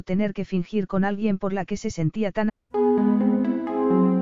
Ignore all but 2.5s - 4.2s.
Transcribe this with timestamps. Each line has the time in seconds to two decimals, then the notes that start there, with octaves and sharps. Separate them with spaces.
2.74 B3 G#4
2.98 G#3
3.21 C4
3.44 E4
3.67 C4 G#4
3.90 F#3